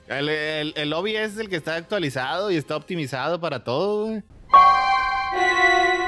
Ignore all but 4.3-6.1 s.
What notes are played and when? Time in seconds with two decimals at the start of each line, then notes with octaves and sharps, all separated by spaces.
4.54 F#5 G5 C6 C#6
5.35 F4 F#4 B6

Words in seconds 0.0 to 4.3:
El, el, el OBS es el que está actualizado y está optimizado para todo, güey.